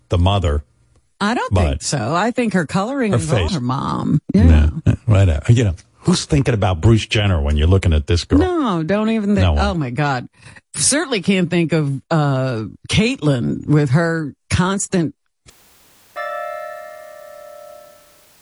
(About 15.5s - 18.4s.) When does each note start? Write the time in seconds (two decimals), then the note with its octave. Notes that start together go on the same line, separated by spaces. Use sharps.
16.16 D5 D#5 F5 D6 E6 A6